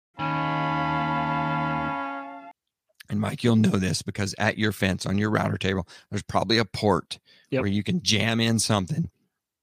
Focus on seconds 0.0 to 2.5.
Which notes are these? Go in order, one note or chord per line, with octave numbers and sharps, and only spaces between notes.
D#2 D#3 C#4 F5 A5 B5